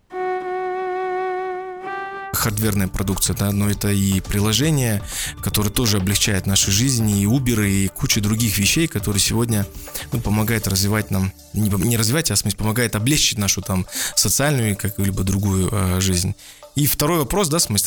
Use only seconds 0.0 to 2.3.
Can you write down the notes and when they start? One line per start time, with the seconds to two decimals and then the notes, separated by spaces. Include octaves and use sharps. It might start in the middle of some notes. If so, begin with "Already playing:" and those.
0.12 F#4
0.46 F#4
1.83 G4